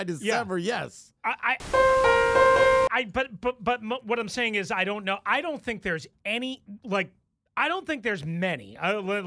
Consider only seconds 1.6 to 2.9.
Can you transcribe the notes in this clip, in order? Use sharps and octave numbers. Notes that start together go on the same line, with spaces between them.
C5
A#4
C5
C5